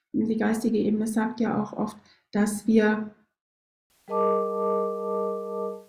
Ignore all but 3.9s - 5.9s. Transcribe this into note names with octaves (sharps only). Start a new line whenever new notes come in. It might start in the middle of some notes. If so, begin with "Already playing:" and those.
G3 G#4 A#4 D#5 A5 D6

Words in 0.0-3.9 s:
Die geistige Ebene sagt ja auch oft, dass wir